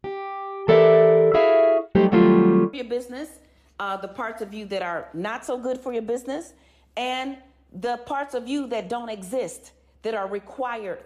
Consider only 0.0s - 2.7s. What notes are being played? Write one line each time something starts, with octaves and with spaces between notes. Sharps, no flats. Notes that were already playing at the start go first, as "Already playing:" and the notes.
G4
E3 G4 A4 A#4 D5 E5
E4 F#4 G#4 E5 F5
F#3 G3 A3 D#4 G4 C5
D#3 F#3 G3 A3 C4 F4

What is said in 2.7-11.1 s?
your business uh, the parts of you that are not so good for your business, and the parts of you that don't exist that are required